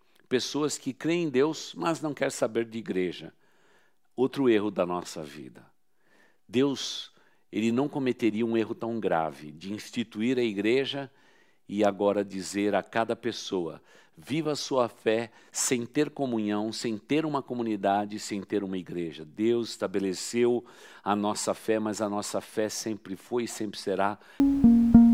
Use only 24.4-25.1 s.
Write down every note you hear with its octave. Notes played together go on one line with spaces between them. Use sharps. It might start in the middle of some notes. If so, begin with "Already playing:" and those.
Already playing: C#4
A#3
A#3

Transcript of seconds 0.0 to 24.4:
Pessoas que creem em Deus, mas não querem saber de igreja outro erro da nossa vida. Deus, ele não cometeria um erro tão grave de instituir a igreja e agora dizer a cada pessoa: viva a sua fé sem ter comunhão, sem ter uma comunidade, sem ter uma igreja. Deus estabeleceu a nossa fé, mas a nossa fé sempre foi e sempre será